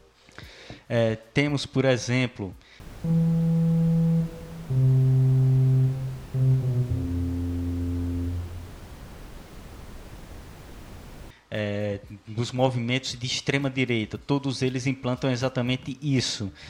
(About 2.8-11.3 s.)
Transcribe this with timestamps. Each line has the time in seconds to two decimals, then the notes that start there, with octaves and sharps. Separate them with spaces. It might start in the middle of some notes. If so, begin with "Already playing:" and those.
3.04 E3
4.70 C3
6.34 C3
6.62 B2
6.90 F2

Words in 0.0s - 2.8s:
É, temos, por exemplo,